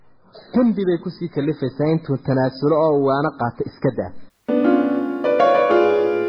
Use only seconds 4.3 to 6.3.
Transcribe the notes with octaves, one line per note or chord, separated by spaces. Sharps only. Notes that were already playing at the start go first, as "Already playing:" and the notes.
B3 D4
C#4 F4
B4 D5
C#5 F5
B4 D5
F4 G#4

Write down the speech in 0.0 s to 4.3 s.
dembi bay ku sii kalifaysaa intuu tanaasulo oo waano qaato iska daa